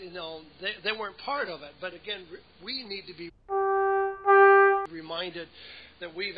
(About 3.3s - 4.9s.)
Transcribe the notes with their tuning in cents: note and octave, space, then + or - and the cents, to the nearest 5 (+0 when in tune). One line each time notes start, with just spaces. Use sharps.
G4 -10
G4 +10